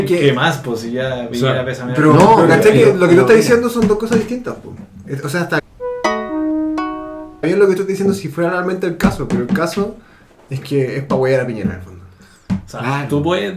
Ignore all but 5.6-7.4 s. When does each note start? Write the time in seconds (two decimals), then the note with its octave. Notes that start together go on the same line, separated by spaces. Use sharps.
5.79 B4
6.04 A3 F#4 D#5 B5
6.29 D#4
6.78 F#4